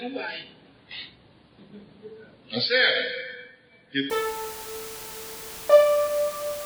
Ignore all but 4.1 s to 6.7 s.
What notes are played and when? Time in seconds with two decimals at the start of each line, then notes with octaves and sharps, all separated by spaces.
4.11 A4
5.69 D5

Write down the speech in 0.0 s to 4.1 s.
não vai. Tá certo? Porque